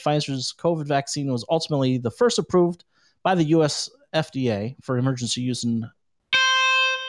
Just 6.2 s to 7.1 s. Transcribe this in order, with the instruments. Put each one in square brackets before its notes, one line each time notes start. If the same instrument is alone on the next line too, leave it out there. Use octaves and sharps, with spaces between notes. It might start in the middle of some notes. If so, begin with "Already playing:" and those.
[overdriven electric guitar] C5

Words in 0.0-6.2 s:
Pfizer's COVID vaccine was ultimately the first approved by the U.S. FDA for emergency use in the